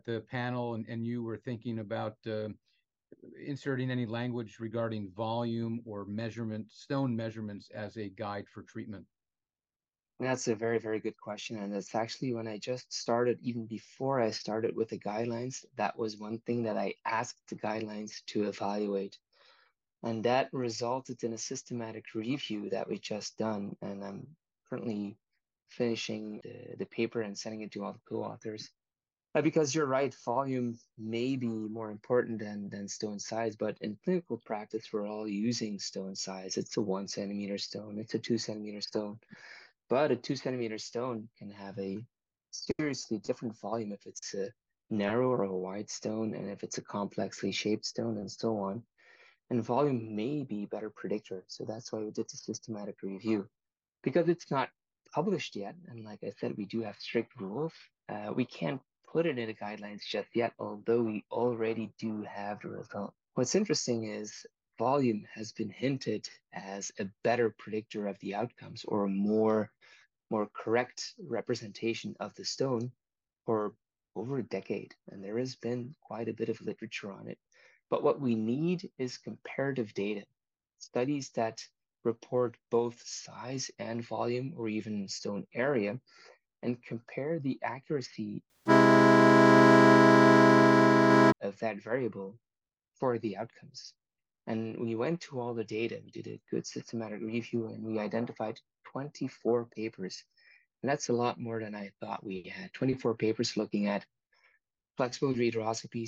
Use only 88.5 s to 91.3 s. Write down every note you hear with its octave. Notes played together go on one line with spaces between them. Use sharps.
C3 G#3 E4